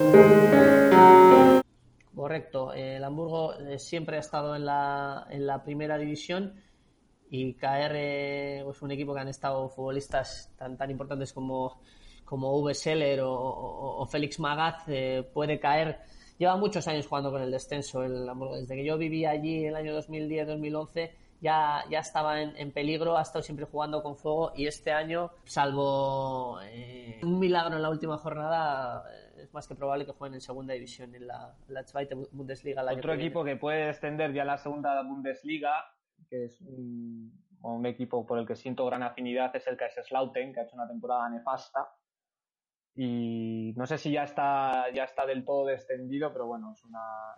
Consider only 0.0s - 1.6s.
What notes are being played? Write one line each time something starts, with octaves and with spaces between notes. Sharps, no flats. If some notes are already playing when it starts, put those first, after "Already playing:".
Already playing: D#3 C5
G#3
C#4
F#3
C4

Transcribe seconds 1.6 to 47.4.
Correcto. El Hamburgo eh, siempre ha estado en la, en la primera división y caer eh, pues un equipo que han estado futbolistas tan, tan importantes como, como Seller o, o- o Félix Magath eh, puede caer lleva muchos años jugando con el descenso el Hamburgo. Desde que yo vivía allí el año 2010-2011 ya, ya estaba en, en peligro, ha estado siempre jugando con fuego y este año, salvo eh, un milagro en la última jornada, es más que probable que jueguen en segunda división en la, la Zweite Bundesliga. Otro que viene. equipo que puede descender ya a la segunda Bundesliga, que es un, un equipo por el que siento gran afinidad, es el Kaiserslautern, que ha hecho una temporada nefasta. Y no sé si ya está, ya está del todo descendido, pero bueno, es una,